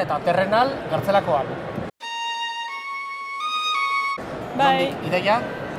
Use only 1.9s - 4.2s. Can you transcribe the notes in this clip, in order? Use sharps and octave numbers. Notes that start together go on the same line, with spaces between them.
A#5
C#6
D#6
C#6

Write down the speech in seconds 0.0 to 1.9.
eta terrenal, gartzelakoan.